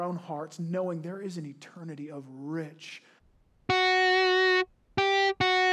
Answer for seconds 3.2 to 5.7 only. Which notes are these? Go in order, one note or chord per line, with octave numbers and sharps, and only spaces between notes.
F#4
G4
F#4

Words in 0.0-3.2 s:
own hearts, knowing there is an eternity of rich